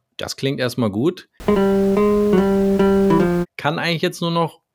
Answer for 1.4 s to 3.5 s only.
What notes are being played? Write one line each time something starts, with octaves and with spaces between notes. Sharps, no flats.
G#3
G3
G#3
F#3
G3
G3
E3
F3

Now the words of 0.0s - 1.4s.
das klingt erstmal gut,